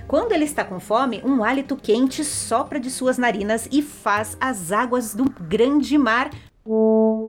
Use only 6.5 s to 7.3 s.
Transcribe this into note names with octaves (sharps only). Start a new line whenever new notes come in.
A3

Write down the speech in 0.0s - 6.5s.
Quando ele está com fome, um hálito quente sopra de suas narinas e faz as águas do grande mar